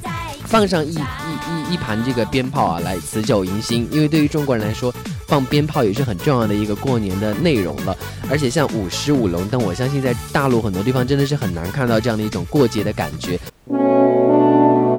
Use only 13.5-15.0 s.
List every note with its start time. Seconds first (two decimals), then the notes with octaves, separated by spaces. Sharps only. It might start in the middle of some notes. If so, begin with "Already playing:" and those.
13.69 B2 A3 C#4
14.26 D4